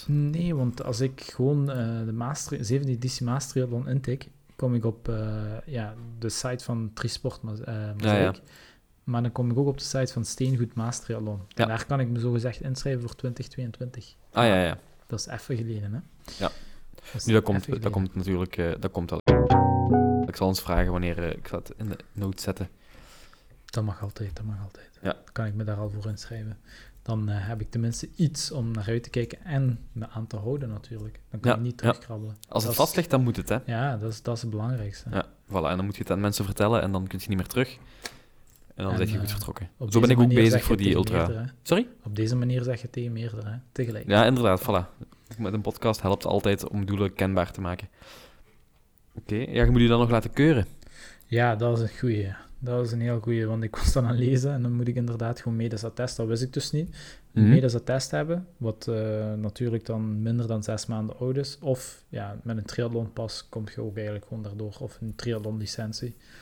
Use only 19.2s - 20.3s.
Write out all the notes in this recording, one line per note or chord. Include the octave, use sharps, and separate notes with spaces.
C#2 B2 D3 B4
F#2 B2 G5 A#5
B3 G#4 F#5